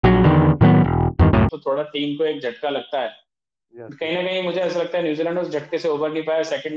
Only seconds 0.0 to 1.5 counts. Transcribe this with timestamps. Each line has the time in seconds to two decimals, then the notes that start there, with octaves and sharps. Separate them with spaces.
0.04 A#1 F#3
0.24 E2 D3 D#3
0.61 A2 D#3 F#3 B3
0.84 E1
1.19 E2 G2 D#3
1.33 C2 F#2 A2